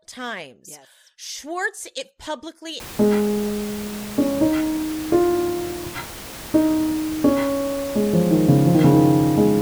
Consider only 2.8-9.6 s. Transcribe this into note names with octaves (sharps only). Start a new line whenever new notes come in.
G#3
C#4
D#4
F4
D#4
C#4
G#3
F3
D#3
C#3
F3
D#3
C#3
D#3
G#3